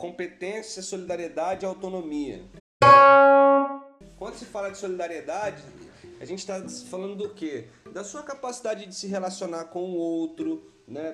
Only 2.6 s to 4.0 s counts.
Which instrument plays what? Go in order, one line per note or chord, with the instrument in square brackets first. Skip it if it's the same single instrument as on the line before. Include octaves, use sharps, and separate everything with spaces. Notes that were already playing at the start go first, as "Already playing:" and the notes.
[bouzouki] C#4